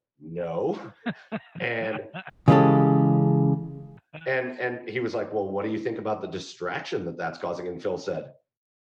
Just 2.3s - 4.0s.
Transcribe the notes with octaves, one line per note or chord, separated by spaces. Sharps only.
C#3 E3 G#3 C#4 G4 A4